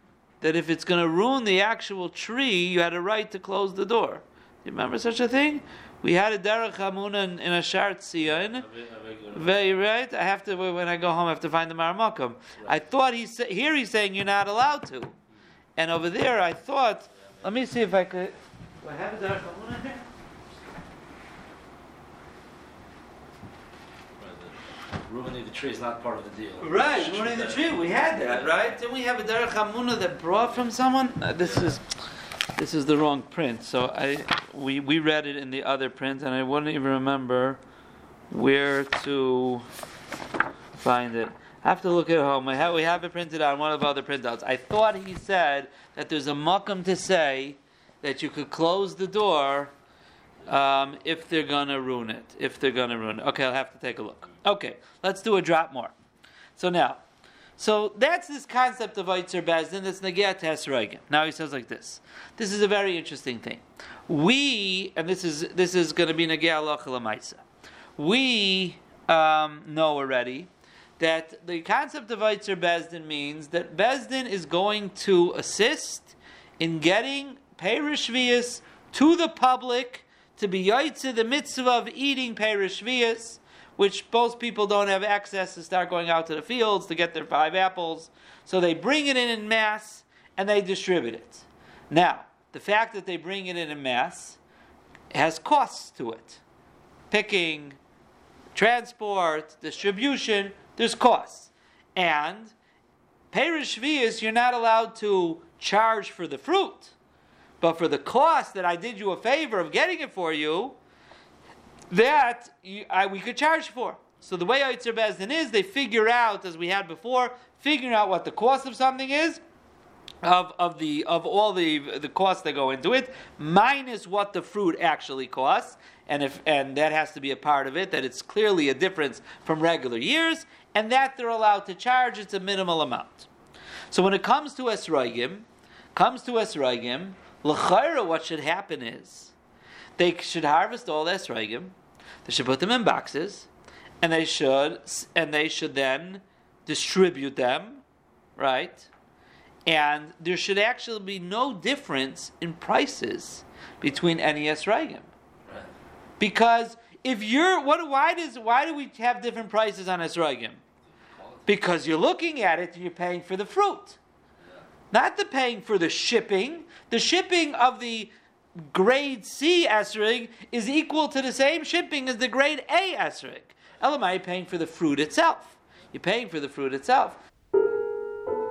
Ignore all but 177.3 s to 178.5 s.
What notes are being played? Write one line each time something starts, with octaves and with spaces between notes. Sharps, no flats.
G#4 A#4
A4 B4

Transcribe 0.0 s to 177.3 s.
that if it's going to ruin the actual tree, you had a right to close the door. Do you remember such a thing? We had a derech hamuna in, in a shart tzion. Very right. I have to when I go home. I have to find the maramakum. I thought he said here he's saying you're not allowed to, and over there I thought. Let me see if I could. Do I have a derech hamuna here? Ruining the tree is not part of the deal. Right, ruining the tree. We had that, right? Didn't we have a derech hamuna that brought from someone? Uh, this is this is the wrong print. So I we we read it in the other print, and I wouldn't even remember where to find it. I have to look at home. Have, we have it printed on one of the other printouts. I thought he said that there's a muckum to say that you could close the door um, if they're gonna ruin it. If they're gonna ruin it. Okay, I'll have to take a look. Okay, let's do a drop more. So now, so that's this concept of Eitzer Bezdin that's Nagiat Tesraigim. Now he says like this. This is a very interesting thing. We, and this is this is going to be Nagiat Lachalamaysa. We um, know already that the concept of Eitzer Bezdin means that Bezdin is going to assist in getting Perishvias to the public to be Yaitze the mitzvah of eating Perishvias which most people don't have access to start going out to the fields to get their five apples. So they bring it in in mass and they distribute it. Now, the fact that they bring it in in mass has costs to it. Picking, transport, distribution, there's costs. And Perish you're not allowed to charge for the fruit. But for the cost that I did you a favor of getting it for you, that you, I, we could charge for. So the way Eitzer Bezdin is, they figure out, as we had before, figuring out what the cost of something is, of, of the of all the the costs that go into it, minus what the fruit actually costs, and if and that has to be a part of it, that it's clearly a difference from regular years, and that they're allowed to charge, it's a minimal amount. So when it comes to Esraigim, comes to Esraigim, l'chayra, what should happen is they should harvest all the esrogim. They should put them in boxes, and they should and they should then distribute them, right? And there should actually be no difference in prices between any esrogim, because if you're what why does why do we have different prices on esrogim? Because you're looking at it, you're paying for the fruit. Not the paying for the shipping. The shipping of the grade C esrig is equal to the same shipping as the grade A esrig. Elamai, you're paying for the fruit itself. You're paying for the fruit itself.